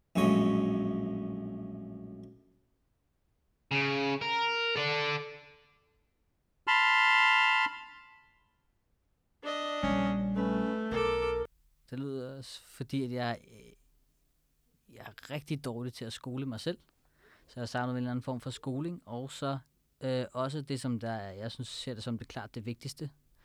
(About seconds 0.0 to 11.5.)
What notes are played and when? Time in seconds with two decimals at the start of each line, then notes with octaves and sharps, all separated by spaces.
0.16 A#1 F#2 A2 G#3 C#5
3.71 C#3
4.21 A#4
4.76 A4 D5
6.67 A5 B5 C6 F6
9.43 D4 D#5
9.83 A#1 G3 C#4
10.36 A3 C#4 B4
10.91 B1 A4 A#4 D6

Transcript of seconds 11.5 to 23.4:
Det lyder også, fordi at jeg, øh, jeg er rigtig dårlig til at skole mig selv. Så jeg savnede en eller anden form for skoling, og så Øh, også det, som der, jeg synes, ser det som det klart det vigtigste,